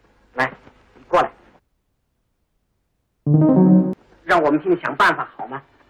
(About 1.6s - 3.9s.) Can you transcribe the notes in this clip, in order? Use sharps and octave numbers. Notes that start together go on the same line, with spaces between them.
D3
D#3
D#4
C4
F#3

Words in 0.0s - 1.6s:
来，你过来，